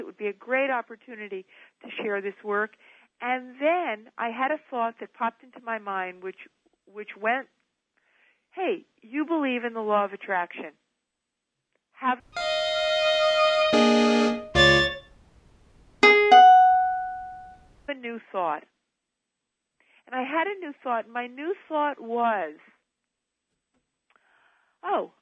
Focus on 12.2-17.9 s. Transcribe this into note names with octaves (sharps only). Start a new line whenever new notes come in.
D#5 F5 D#6
A#3 D4 G#4
C#2 F4 C#5 D5 A6
G#4
F#5